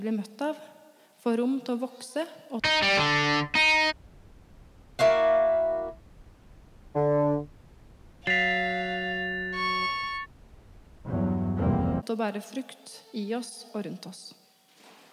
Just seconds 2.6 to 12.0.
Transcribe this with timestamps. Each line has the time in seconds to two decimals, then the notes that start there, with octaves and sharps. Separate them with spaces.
2.65 D#4
2.82 G3
2.97 D3
3.55 D#4
4.99 A#3 E4 F#4 F5
6.95 D3
8.27 F#3 F5 A6 B6 C7 F7
9.55 C#6
11.06 E2 G2 F#3
11.57 F1 B1 E2 G3 A#3 C4